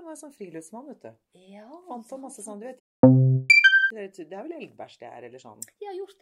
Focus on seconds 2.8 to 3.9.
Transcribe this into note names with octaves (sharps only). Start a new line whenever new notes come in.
C3
D7
G6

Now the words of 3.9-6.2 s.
det er- vel elgbæsj det er, eller sånn. ja, hjort